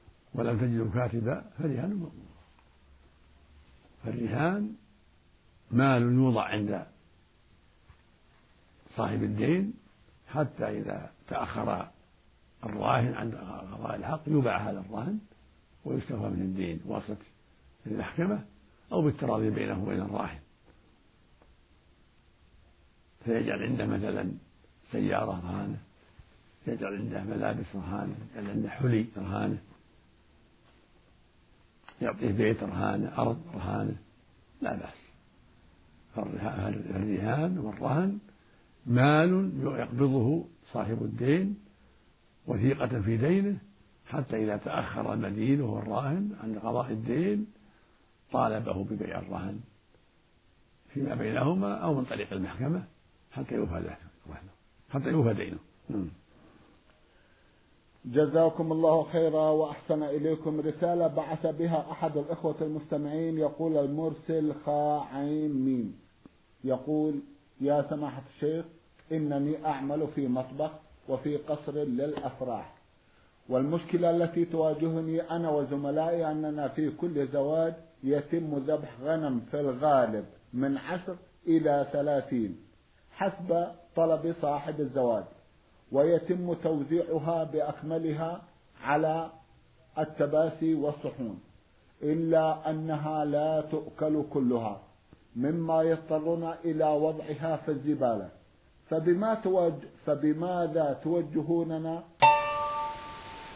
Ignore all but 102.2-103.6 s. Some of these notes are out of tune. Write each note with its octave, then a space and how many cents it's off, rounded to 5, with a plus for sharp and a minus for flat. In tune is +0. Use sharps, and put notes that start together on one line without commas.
D5 +0 A5 +30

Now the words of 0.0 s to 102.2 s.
ولم تجدوا كاتبا فرهان مقبوضة فالرهان مال يوضع عند صاحب الدين حتى إذا تأخر الراهن عن قضاء الحق يباع هذا الراهن ويستوفى من الدين واسطة المحكمة أو بالتراضي بينه وبين الراهن. فيجعل عنده مثلا سيارة رهانة يجعل عنده ملابس رهانة يجعل عنده حلي رهانة. يعطيه بيت رهانة أرض رهانة لا بأس فالرهان والرهن مال يقبضه صاحب الدين وثيقة في دينه حتى إذا تأخر المدين وهو الراهن عن قضاء الدين طالبه ببيع الرهن فيما بينهما أو من طريق المحكمة حتى يوفى له حتى يوفى دينه. جزاكم الله خيرا وأحسن إليكم رسالة. بعث بها أحد الإخوة المستمعين. يقول المرسل خا عين ميم. يقول يا سماحة الشيخ إنني أعمل في مطبخ وفي قصر للأفراح. والمشكلة التي تواجهني أنا وزملائي أننا في كل زواج يتم ذبح غنم في الغالب من عشر إلى ثلاثين حسب طلب صاحب الزواج. ويتم توزيعها بأكملها على التباسي والصحون إلا أنها لا تؤكل كلها مما يضطرنا إلى وضعها في الزبالة. فبما توجه فبماذا توجهوننا